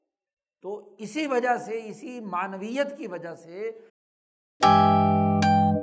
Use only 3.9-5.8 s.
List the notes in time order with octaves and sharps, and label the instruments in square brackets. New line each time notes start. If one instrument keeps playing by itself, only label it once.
[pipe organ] G2 E3 G#3 [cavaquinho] G4 E5 G#5
[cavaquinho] G5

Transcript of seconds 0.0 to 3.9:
تو اسی وجہ سے، اسی معنویت کی وجہ سے